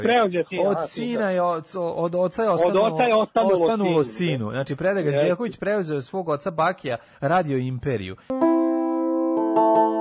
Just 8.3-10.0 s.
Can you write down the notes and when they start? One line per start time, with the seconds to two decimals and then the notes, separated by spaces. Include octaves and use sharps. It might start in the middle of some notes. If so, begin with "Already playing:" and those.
Already playing: C4
8.41 E4
9.37 A3
9.56 A3
9.75 A3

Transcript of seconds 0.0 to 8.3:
A, preuzeo sin, Od aha, sina je, od, od oca je ostanulo, oca je ostanulo ostanulo sinu, sinu. Znači, Predrag Jeste. Anđelković preuzeo od svog oca Bakija radio imperiju.